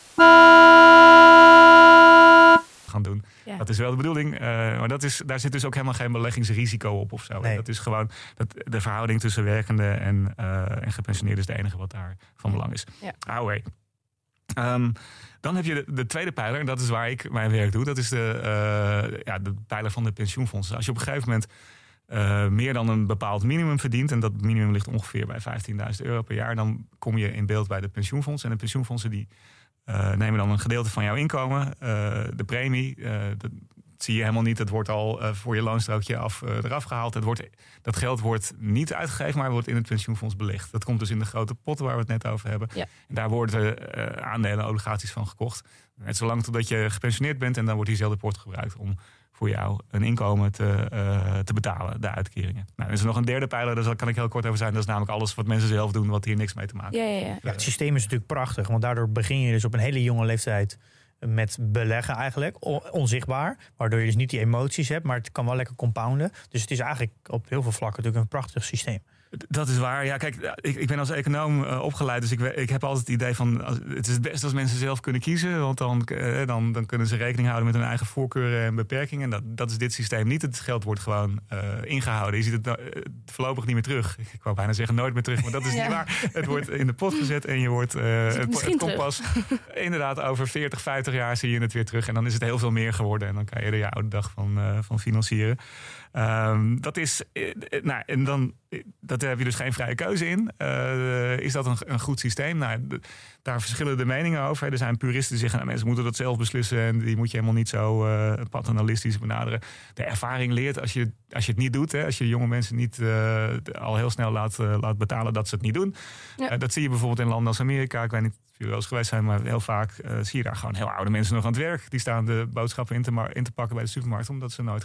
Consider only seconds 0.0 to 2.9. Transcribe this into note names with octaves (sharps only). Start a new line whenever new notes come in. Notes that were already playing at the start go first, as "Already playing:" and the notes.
E4 F6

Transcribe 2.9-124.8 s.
gaan doen. Dat is wel de bedoeling. maar dat is, daar zit dus ook helemaal geen beleggingsrisico op of zo. Nee. Dat is gewoon dat de verhouding tussen werkende en, en gepensioneerden is het enige wat daar van belang is. Ja. AOW. Um, dan heb je de, de, tweede pijler, en dat is waar ik mijn werk doe. Dat is de, uh, ja, de pijler van de pensioenfondsen. Als je op een gegeven moment uh, meer dan een bepaald minimum verdient... en dat minimum ligt ongeveer bij 15.000 euro per jaar... dan kom je in beeld bij de pensioenfondsen. En de pensioenfondsen die uh, nemen dan een gedeelte van jouw inkomen, de premie... De, zie je helemaal niet. Het wordt al voor je loonstrookje af, eraf gehaald. Het wordt, dat geld wordt niet uitgegeven, maar wordt in het pensioenfonds belegd. Dat komt dus in de grote potten waar we het net over hebben. En daar worden aandelen, obligaties van gekocht. Net zolang totdat je gepensioneerd bent en dan wordt diezelfde pot gebruikt om voor jou een inkomen te, uh, te betalen, de uitkeringen. Nou, er is er nog een derde pijler, daar kan ik heel kort over zijn. Dat is namelijk alles wat mensen zelf doen, wat hier niks mee te maken heeft. Ja, ja, ja. het systeem is natuurlijk prachtig, want daardoor begin je dus op een hele jonge leeftijd met beleggen eigenlijk, onzichtbaar. Waardoor je dus niet die emoties hebt, maar het kan wel lekker compounden. Dus het is eigenlijk op heel veel vlakken natuurlijk een prachtig systeem. Dat is waar. Ja, kijk, ik, ik ben als econoom uh, opgeleid, dus ik, ik heb altijd het idee van het is het beste als mensen zelf kunnen kiezen, want dan, uh, dan, dan kunnen ze rekening houden met hun eigen voorkeuren en beperkingen. Dat, dat is dit systeem niet. Het geld wordt gewoon uh, ingehouden. Je ziet het voorlopig niet meer terug. Ik wou bijna zeggen nooit meer terug, maar dat is niet waar. Het wordt in de pot gezet en je wordt het, het komt pas inderdaad over 40, 50 jaar zie je het weer terug en dan is het heel veel meer geworden en dan kan je er je oude dag van, van financieren. Um, dat is, nou, en dan, dat heb je dus geen vrije keuze in. Is dat een, een, goed systeem? Nou, daar verschillen de meningen over. Er zijn puristen die zeggen, nou, mensen moeten dat zelf beslissen en die moet je helemaal niet zo paternalistisch benaderen. De ervaring leert als je, als je het niet doet, hè, als je jonge mensen niet uh, al heel snel laat, laat betalen dat ze het niet doen. Ja. dat zie je bijvoorbeeld in landen als Amerika. Ik weet niet of jullie wel eens geweest zijn, maar heel vaak zie je daar gewoon heel oude mensen nog aan het werk. Die staan de boodschappen in te, in te pakken bij de supermarkt, omdat ze nooit